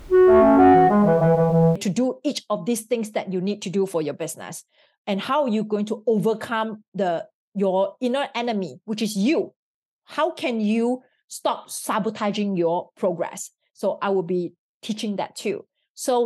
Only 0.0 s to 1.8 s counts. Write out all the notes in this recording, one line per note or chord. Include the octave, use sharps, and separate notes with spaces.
F#4
A3
C#4
F#4
E3
G#3
E3
E3
E3
E3